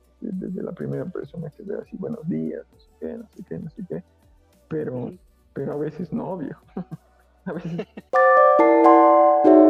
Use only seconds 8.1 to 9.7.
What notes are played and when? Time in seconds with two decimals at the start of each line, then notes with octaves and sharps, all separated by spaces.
8.13 C5 F#5 D6 A6
8.37 D5
8.59 E4 A#4 A5 C7
8.84 D5 F#5 G#5 C6
9.44 D#4 F#4 G#4 C#5 E5